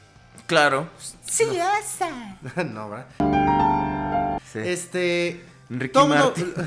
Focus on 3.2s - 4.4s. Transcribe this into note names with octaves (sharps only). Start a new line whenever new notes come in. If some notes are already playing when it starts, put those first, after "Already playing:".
Already playing: D2 D3 G3 F5
G5
A#5
A5
F5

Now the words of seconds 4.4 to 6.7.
Sí. Este. Ricky Martin.